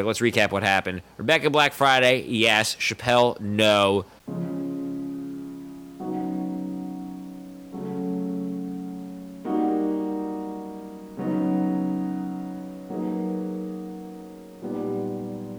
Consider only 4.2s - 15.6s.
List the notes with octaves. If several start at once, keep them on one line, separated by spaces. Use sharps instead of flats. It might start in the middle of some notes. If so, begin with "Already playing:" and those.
C#3 F3 G#3
C#3 F#3 B3 D#4 F#4
C#3 F#3 A3
G3 A#3 D#4 F#4
C#3 F#3 B3 D#4
F#3 A#3 D#4 G#4 B4
A#2 G3 B3 D#4 G4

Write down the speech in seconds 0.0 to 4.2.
Let's recap what happened. Rebecca Black Friday, yes. Chappelle, no.